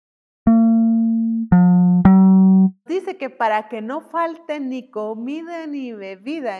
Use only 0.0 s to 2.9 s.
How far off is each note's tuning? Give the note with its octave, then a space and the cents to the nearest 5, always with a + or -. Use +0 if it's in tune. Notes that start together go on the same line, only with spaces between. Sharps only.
A#3 -45
F3 +40
F#3 +45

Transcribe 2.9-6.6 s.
dice que para que no falte ni comida ni bebida